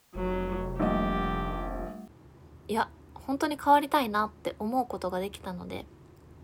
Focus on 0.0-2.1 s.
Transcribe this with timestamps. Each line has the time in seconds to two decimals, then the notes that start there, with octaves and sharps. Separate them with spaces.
0.15 F1 F#3
0.79 A#1 G3 A3 G4 D#5 F#5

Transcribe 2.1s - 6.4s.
いや本当に変わりたいなって思うことができたので